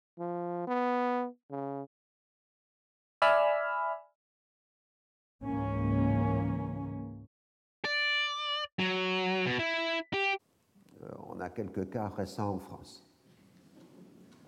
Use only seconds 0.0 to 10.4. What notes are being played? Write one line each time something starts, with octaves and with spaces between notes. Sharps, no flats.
F3
B3
C#3
D5 E5 G#5 B5 E6 F6
C#2 G#2 E3 A#3 C#4
D5
F#3
B2
E4
G4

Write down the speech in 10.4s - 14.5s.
Euh, on a quelques cas récents en France.